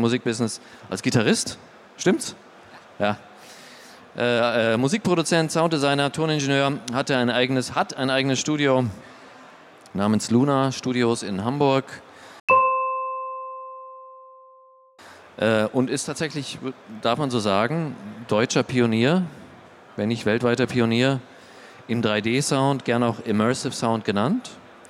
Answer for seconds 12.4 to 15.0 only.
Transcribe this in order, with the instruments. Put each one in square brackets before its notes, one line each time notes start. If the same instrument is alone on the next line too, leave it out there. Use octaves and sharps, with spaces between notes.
[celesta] C5 C6 E7